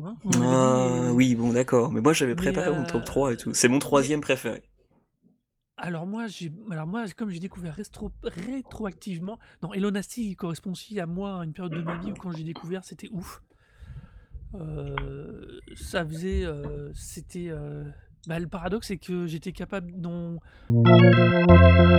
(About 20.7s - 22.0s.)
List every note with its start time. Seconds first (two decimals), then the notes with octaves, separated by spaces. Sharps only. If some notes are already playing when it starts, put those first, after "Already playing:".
Already playing: A#2
20.85 F3 E5
20.99 C#5
21.13 F3 C5 E5
21.49 F2 C5 E5
21.79 F3